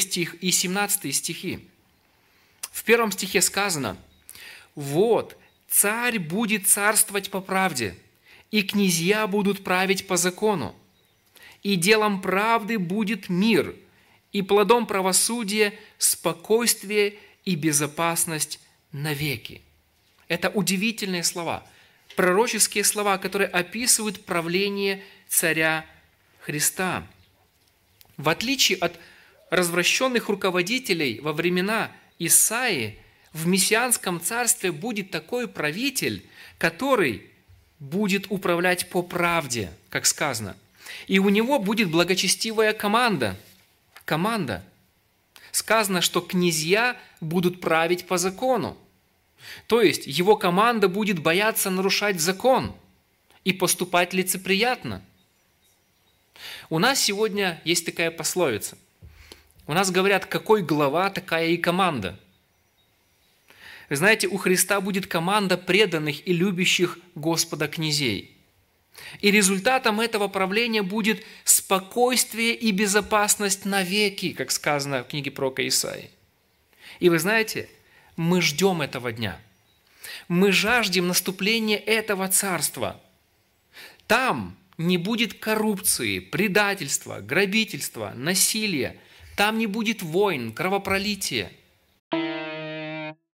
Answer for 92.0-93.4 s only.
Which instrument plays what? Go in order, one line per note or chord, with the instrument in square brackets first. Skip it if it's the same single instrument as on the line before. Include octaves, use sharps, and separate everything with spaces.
[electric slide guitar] D#3 [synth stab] E4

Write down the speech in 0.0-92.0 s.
стих и 17 стихи. В первом стихе сказано, «Вот, царь будет царствовать по правде, и князья будут править по закону, и делом правды будет мир, и плодом правосудия спокойствие и безопасность навеки». Это удивительные слова, пророческие слова, которые описывают правление царя Христа– в отличие от развращенных руководителей во времена Исаи, в мессианском царстве будет такой правитель, который будет управлять по правде, как сказано. И у него будет благочестивая команда. Команда. Сказано, что князья будут править по закону. То есть его команда будет бояться нарушать закон и поступать лицеприятно– у нас сегодня есть такая пословица. У нас говорят, какой глава, такая и команда. Вы знаете, у Христа будет команда преданных и любящих Господа князей. И результатом этого правления будет спокойствие и безопасность навеки, как сказано в книге про Исаии. И вы знаете, мы ждем этого дня. Мы жаждем наступления этого царства. Там не будет коррупции, предательства, грабительства, насилия. Там не будет войн, кровопролития.